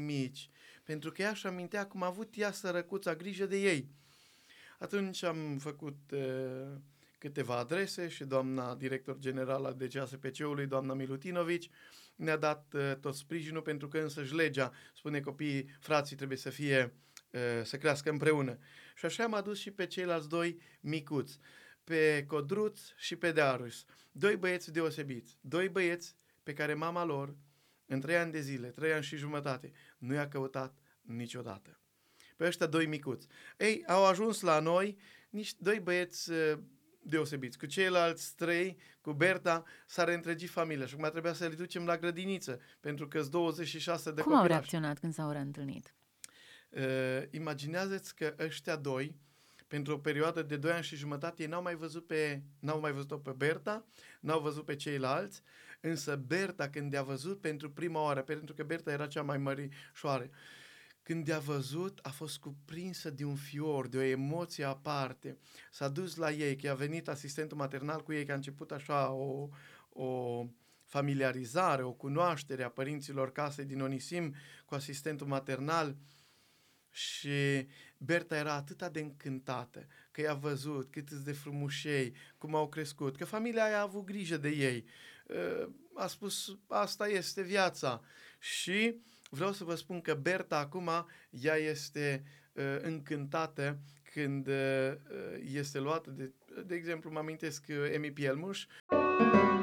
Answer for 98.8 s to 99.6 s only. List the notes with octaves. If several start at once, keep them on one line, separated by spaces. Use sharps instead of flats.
D4 F#4
A#3
G3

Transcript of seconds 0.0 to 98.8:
mici? Pentru că ea și amintea cum a avut ea sărăcuța grijă de ei. Atunci am făcut uh, câteva adrese și doamna director general al DGASPC-ului, doamna Milutinovici, ne-a dat uh, tot sprijinul pentru că însăși legea spune copiii, frații trebuie să fie, uh, să crească împreună. Și așa am adus și pe ceilalți doi micuți, pe Codruț și pe Dearus, doi băieți deosebiți, doi băieți pe care mama lor, în trei ani de zile, trei ani și jumătate, nu i-a căutat niciodată. Pe ăștia doi micuți. Ei, au ajuns la noi niște doi băieți uh, deosebiți. Cu ceilalți trei, cu Berta, s-a reîntregit familia și acum trebuia să le ducem la grădiniță, pentru că sunt 26 de Cum au reacționat când s-au reîntâlnit? Uh, imaginează-ți că ăștia doi, pentru o perioadă de 2 ani și jumătate, ei n-au mai văzut pe, n-au mai văzut-o pe Berta, n-au văzut pe ceilalți, însă Berta, când a văzut pentru prima oară, pentru că Berta era cea mai mărișoară, uh, când a văzut, a fost cuprinsă de un fior, de o emoție aparte. S-a dus la ei, că a venit asistentul maternal cu ei, că a început așa o, o familiarizare, o cunoaștere a părinților casei din Onisim cu asistentul maternal și Berta era atât de încântată că i-a văzut cât de frumușei, cum au crescut, că familia aia a avut grijă de ei. A spus, asta este viața. Și vreau să vă spun că Berta acum, ea este uh, încântată când uh, este luată, de, de exemplu, mă amintesc uh, Emi Pielmuș